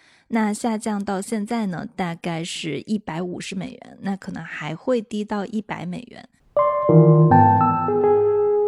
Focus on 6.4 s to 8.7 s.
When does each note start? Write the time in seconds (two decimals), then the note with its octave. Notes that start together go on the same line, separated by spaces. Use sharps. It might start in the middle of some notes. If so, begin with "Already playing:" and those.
6.57 D5 C6
6.89 D#3 E3 F4 A#4
7.30 G#2 B3 G5 A5
7.61 E6
7.88 G#4
8.04 G#4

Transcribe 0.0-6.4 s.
那下降到现在呢，大概是一百五十美元，那可能还会低到一百美元。